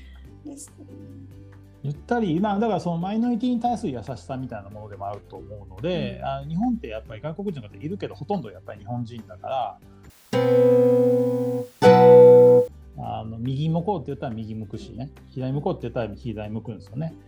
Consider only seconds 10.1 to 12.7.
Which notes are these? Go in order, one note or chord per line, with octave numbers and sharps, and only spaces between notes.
B2 B3 C4
B2 F#3 E4 B4 F#5 A5